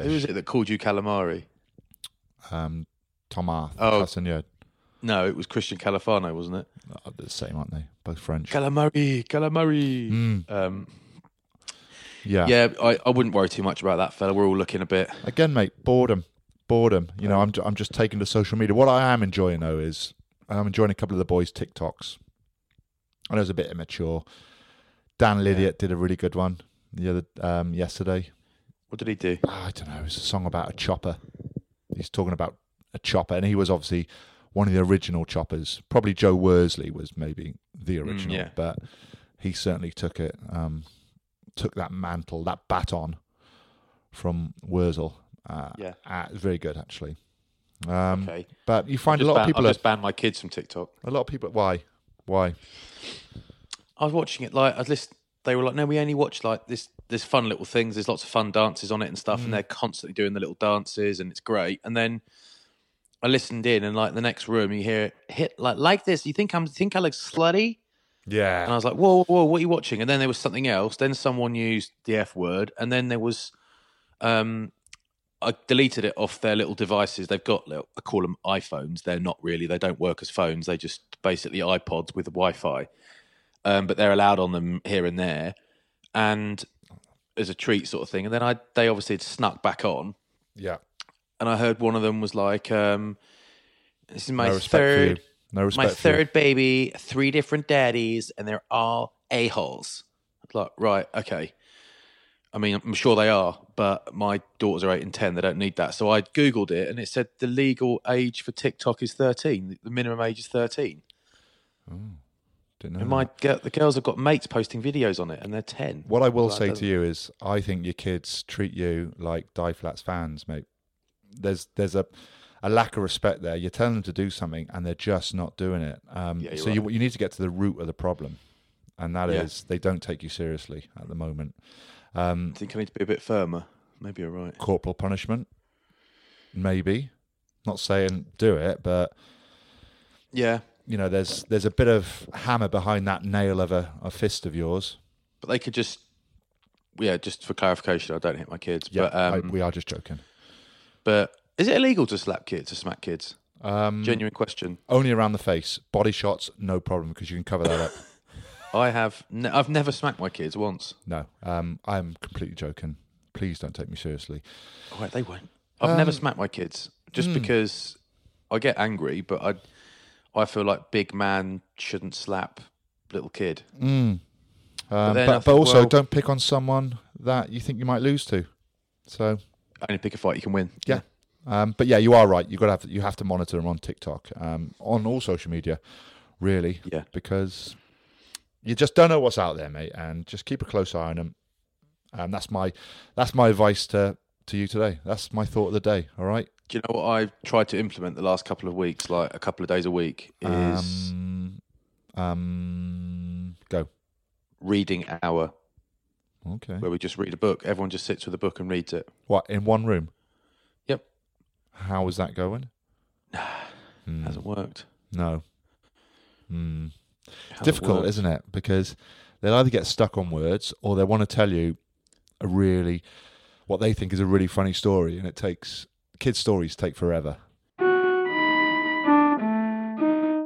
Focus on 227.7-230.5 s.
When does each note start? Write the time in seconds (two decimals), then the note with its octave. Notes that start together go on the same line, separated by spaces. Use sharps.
227.81 F#4
228.29 D#4 B5
229.06 D4
229.41 A3
229.99 D#4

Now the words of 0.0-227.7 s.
Who was it that called you calamari? Um, Thomas Oh. Castaignède. No, it was Christian Califano, wasn't it? Oh, the same, aren't they? Both French. Calamari, calamari. Mm. Um, yeah. yeah, I, I wouldn't worry too much about that fella. We're all looking a bit. Again, mate, boredom, boredom. You know, I'm I'm just taking to social media. What I am enjoying though is I'm enjoying a couple of the boys' TikToks. I know it's a bit immature. Dan Lydiate did a really good one the other um, yesterday. What did he do? I don't know. It's a song about a chopper. He's talking about a chopper, and he was obviously one of the original choppers. Probably Joe Worsley was maybe the original, yeah. but he certainly took it, um, took that mantle, that baton from Wurzel. Uh, Yeah. uh, very good actually. Um, Okay. But you find a lot ban- of people. I've just banned my kids from TikTok. a lot of people. Why? Why? I was watching it like I was list. They were like, no, we only watch like this. There's fun little things. There's lots of fun dances on it and stuff, and they're constantly doing the little dances, and it's great. And then I listened in, and like the next room, you hear it hit like like this. You think I'm think I look slutty? Yeah. And I was like, whoa, whoa, whoa, what are you watching? And then there was something else. Then someone used the F word. And then there was, um, I deleted it off their little devices. They've got, little, I call them iPhones. They're not really, they don't work as phones. They just basically iPods with Wi Fi. Um, but they're allowed on them here and there. And as a treat sort of thing. And then I, they obviously had snuck back on. Yeah. And I heard one of them was like, um, this is my No third. No my third baby, three different daddies, and they're all a holes. Like, right, okay. I mean, I'm sure they are, but my daughters are eight and ten. They don't need that. So I googled it, and it said the legal age for TikTok is thirteen. The minimum age is thirteen. Didn't know And my girl, the girls have got mates posting videos on it, and they're ten. What I will Like, say to you is, I think your kids treat you like Die Flats fans, mate. There's there's a a lack of respect there. You're telling them to do something, and they're just not doing it. Um, Yeah, so you right. you need to get to the root of the problem, and that is Yeah. they don't take you seriously at the moment. I think I need to be a bit firmer. Maybe you're right. Corporal punishment, maybe. Not saying do it, but Yeah, you know, there's there's a bit of hammer behind that nail of a, a fist of yours. but they could just, yeah, just for clarification, I don't hit my kids. Yeah, but um, I, we are just joking. But is it illegal to slap kids, to smack kids? Um, Genuine question. Only around the face. Body shots, no problem because you can cover that up. I have. Ne- I've never smacked my kids once. No, um, I'm completely joking. Please don't take me seriously. Oh, wait, they won't. I've never smacked my kids just because I get angry, but I, I feel like big man shouldn't slap little kid. Um, but, I but, also, well- don't pick on someone that you think you might lose to. So Only pick a fight you can win. yeah, um, but yeah, you are right. You got to have you have to monitor them on TikTok, um, on all social media, really. Yeah. because you just don't know what's out there, mate, and just keep a close eye on them. Um, that's my that's my advice to to you today. That's my thought of the day. All right. Do you know what I've tried to implement the last couple of weeks, like a couple of days a week, is Um, um, go. reading hour, Okay. where we just read a book. Everyone just sits with a book and reads it. What in one room? Yep, How is that going? hasn't worked. No. Hasn't Difficult, worked. isn't it? Because they'll either get stuck on words or they want to tell you a really what they think is a really funny story, and it takes kids' stories take forever.